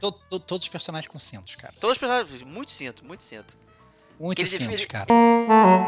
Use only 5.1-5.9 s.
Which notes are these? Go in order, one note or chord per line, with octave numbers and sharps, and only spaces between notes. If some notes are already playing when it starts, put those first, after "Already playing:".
Already playing: A#3
A3
F#3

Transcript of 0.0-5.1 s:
To- to- todos os personagens com cintos, cara. todos os personagens, muito cinto, muito cinto. Muito Ele, cara.